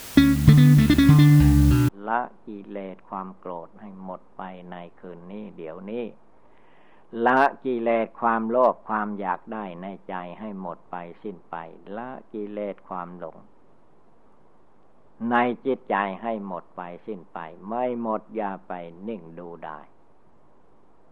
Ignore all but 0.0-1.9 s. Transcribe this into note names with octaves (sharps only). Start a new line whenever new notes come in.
D2 C#4
D3 A3
B3
D2 A3
D4
C#4
D3
D4
C#2
B2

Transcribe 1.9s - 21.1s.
ละกิเลสความโกรธให้หมดไปในคืนนี้เดี๋ยวนี้ละกิเลสความโลภความอยากได้ในใจให้หมดไปสิ้นไปละกิเลสความหลงในจิตใจให้หมดไปสิ้นไปไม่หมดอย่าไปนิ่งดูได้